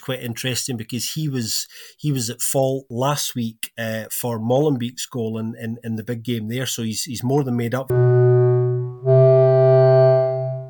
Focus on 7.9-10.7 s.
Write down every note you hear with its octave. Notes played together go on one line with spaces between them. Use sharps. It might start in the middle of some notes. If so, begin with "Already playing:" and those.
Already playing: B2
C3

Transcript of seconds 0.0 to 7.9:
quite interesting because he was he was at fault last week uh, for Molenbeek's goal in, in, in, the big game there, so he's, he's more than made up